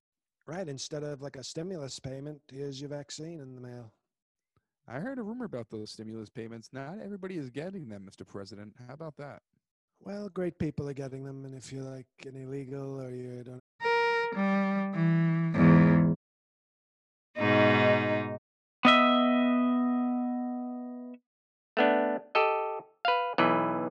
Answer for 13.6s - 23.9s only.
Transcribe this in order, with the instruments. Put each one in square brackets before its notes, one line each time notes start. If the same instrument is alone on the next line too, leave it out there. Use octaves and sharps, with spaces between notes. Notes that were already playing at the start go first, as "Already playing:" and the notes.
[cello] A#4
G3
E3
E2 G#2
[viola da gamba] G#2 B2 D#4
[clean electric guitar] B3 D#5 E5
[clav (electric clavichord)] A3 B3 D4
G4 A4 D#5
B4 F5
B1 E3 B4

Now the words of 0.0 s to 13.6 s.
Right. Instead of like a stimulus payment, here's your vaccine in the mail. I heard a rumor about those stimulus payments. Not everybody is getting them, Mr. President. How about that? Well, great people are getting them, and if you're like an illegal or you don't